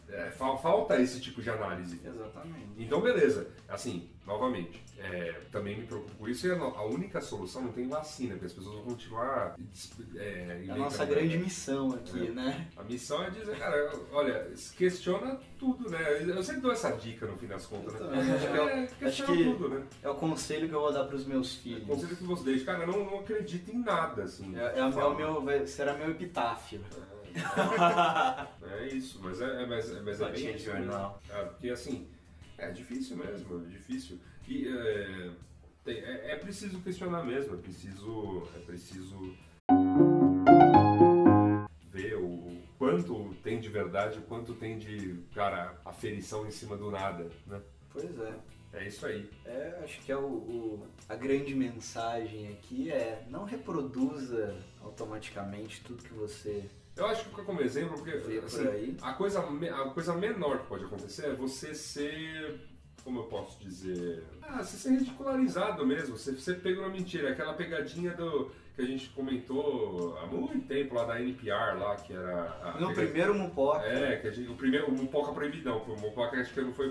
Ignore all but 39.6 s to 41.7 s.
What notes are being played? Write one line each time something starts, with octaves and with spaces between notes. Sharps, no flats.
F#2 F#5
D3 F3
F#2
D3 F3 F5
F#5
G#2 G#5
F3
G#2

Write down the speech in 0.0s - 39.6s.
É, fa- falta esse tipo de análise. Exatamente. Então, beleza. Assim, novamente, é, também me preocupo com isso. E a, no- a única solução não tem vacina, porque as pessoas vão continuar. É, É a nossa grande missão aqui, É. né? A missão é dizer, cara, olha, questiona tudo, né? Eu sempre dou essa dica no fim das contas, né? é o- É, acho questiona que- tudo, né? É o conselho que eu vou dar pros meus filhos. Conselho que você deixa, cara, não, não acredita em nada, assim. É, é, o- é meu, será meu epitáfio. É isso, mas é, é, mas, é- mas é bem Latinha de isso jornal. mesmo. É, porque assim, é difícil mesmo, é difícil. E é, tem- é, é preciso questionar mesmo, é preciso, é preciso